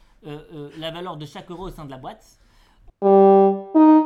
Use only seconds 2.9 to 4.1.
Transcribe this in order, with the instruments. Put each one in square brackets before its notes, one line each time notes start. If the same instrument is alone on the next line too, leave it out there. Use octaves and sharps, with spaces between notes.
[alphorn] G3
D#4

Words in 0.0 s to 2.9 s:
la valeur de chaque euro au sein de la boîte.